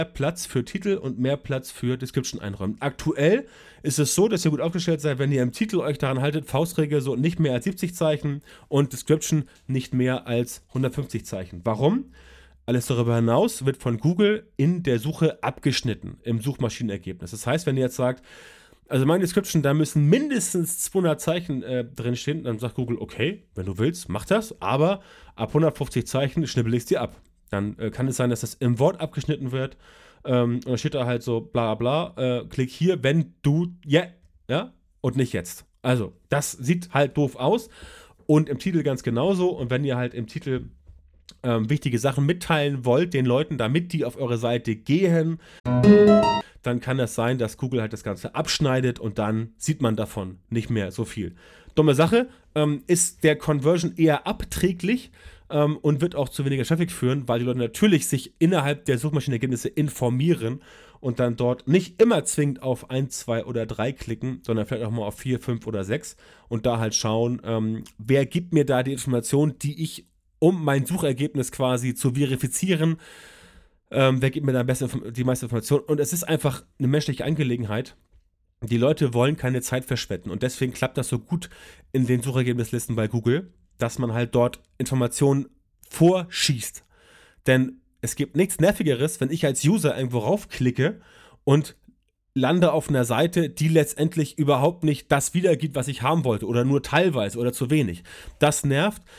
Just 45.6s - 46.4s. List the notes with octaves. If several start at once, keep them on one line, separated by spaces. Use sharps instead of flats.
B2
G#3
E5
A#5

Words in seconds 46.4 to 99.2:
dann kann es sein, dass Google halt das Ganze abschneidet und dann sieht man davon nicht mehr so viel. Dumme Sache, ähm, ist der Conversion eher abträglich ähm, und wird auch zu weniger Traffic führen, weil die Leute natürlich sich innerhalb der Suchmaschinenergebnisse informieren und dann dort nicht immer zwingend auf 1, 2 oder 3 klicken, sondern vielleicht auch mal auf 4, 5 oder 6 und da halt schauen, ähm, wer gibt mir da die Information, die ich um mein Suchergebnis quasi zu verifizieren. Ähm, wer gibt mir da beste, die meiste Information? Und es ist einfach eine menschliche Angelegenheit. Die Leute wollen keine Zeit verschwenden und deswegen klappt das so gut in den Suchergebnislisten bei Google, dass man halt dort Informationen vorschießt. Denn es gibt nichts Nervigeres, wenn ich als User irgendwo raufklicke und lande auf einer Seite, die letztendlich überhaupt nicht das wiedergibt, was ich haben wollte oder nur teilweise oder zu wenig. Das nervt